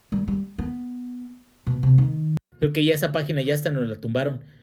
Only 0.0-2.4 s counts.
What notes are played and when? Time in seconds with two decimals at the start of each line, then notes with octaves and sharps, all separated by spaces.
0.12 G3
0.28 G3
0.58 B3
1.67 B2
1.83 C3
1.98 D#3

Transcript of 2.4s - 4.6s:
creo que ya esa página ya hasta nos la tumbaron.